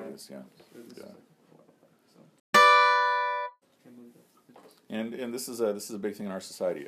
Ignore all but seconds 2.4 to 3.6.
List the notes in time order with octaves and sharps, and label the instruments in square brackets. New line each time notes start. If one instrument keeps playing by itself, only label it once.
[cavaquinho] B4 D5